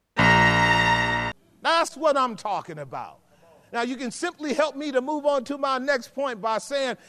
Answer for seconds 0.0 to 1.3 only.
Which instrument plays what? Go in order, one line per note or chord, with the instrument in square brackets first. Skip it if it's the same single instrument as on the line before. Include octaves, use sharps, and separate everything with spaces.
[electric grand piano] A#1 [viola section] A#5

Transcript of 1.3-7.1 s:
That's what I'm talking about. Now, you can simply help me to move on to my next point by saying,